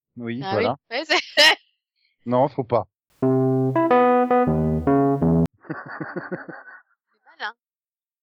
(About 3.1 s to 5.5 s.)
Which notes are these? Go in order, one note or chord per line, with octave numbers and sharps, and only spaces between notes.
C3
E4
B3
B3
D#2
C#3
E2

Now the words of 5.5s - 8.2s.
mal, hein.